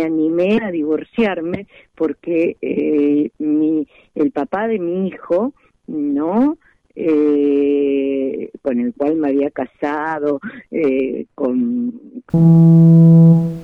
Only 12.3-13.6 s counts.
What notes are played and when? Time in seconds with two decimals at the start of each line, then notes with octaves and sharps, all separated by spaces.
12.34 E3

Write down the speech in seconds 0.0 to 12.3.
animé a divorciarme porque eh, mi, el papá de mi hijo, ¿no? Eh, con el cual me había casado, eh, con,